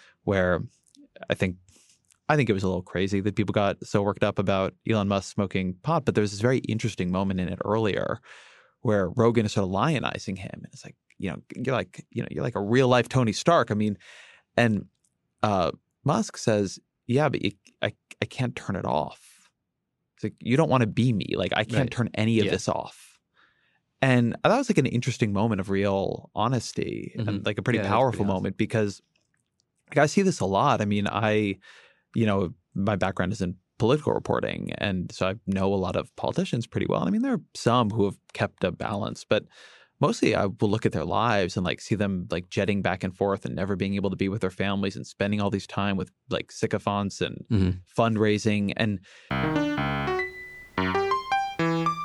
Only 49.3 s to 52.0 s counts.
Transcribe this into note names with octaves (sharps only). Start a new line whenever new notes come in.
C2
D#3
D4
C#2
F#4
B6
F#2
G4
C6
G5
E3
D6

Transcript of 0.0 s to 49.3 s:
where I think I think it was a little crazy that people got so worked up about Elon Musk smoking pot, but there's this very interesting moment in it earlier where Rogan is sort of lionizing him. And it's like, you know, you're like, you know, you're like a real life Tony Stark. I mean, and uh, Musk says, yeah, but you, I, I can't turn it off. It's like, you don't want to be me. Like, I can't Right. turn any of Yeah. this off. And that was like an interesting moment of real honesty and Mhm. like a pretty Yeah, powerful pretty awesome. moment because like, I see this a lot. I mean, I, you know, my background is in political reporting. And so I know a lot of politicians pretty well. I mean, there are some who have kept a balance, but mostly I will look at their lives and like see them like jetting back and forth and never being able to be with their families and spending all these time with like sycophants and Mhm. fundraising and